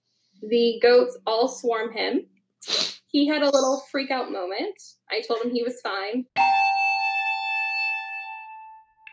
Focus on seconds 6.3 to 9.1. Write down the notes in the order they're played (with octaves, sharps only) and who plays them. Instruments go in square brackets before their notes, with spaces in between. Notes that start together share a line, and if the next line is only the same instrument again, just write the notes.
[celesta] G5 A#5 [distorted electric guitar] A5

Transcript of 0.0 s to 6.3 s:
the goats all swarm him. He had a little freak out moment. I told him he was fine.